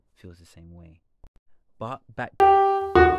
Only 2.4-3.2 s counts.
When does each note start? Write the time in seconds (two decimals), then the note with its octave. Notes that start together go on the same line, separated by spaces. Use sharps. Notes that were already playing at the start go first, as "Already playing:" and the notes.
Already playing: G4
2.95 F#4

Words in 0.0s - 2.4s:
feels the same way. But back